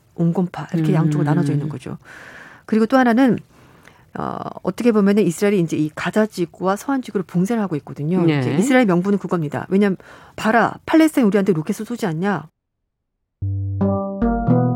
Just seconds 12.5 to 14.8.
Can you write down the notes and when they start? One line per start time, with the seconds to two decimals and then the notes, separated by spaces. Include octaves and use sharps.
13.42 G2
13.81 G3
14.22 G1 A#3
14.47 B2 E3 B3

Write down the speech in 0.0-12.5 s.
온건파 이렇게 음. 양쪽으로 나눠져 있는 거죠. 그리고 또 하나는 어, 어떻게 보면은 이스라엘이 이제 이 가자 지구와 서한 지구를 봉쇄를 하고 있거든요. 네. 이제 이스라엘 명분은 그겁니다. 왜냐하면 봐라 팔레스타인 우리한테 로켓을 쏘지 않냐